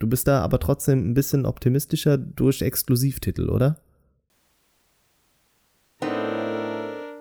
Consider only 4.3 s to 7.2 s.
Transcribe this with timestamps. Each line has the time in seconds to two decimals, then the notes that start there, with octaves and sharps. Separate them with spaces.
6.02 A2 B3 C4 D4 D#4 A4 A#4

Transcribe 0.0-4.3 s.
Du bist da aber trotzdem ein bisschen optimistischer durch Exklusivtitel, oder?